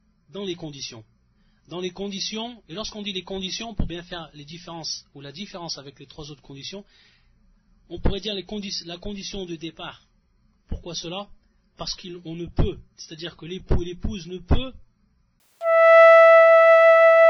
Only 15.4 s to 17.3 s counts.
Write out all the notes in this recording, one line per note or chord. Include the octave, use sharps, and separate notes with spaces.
E5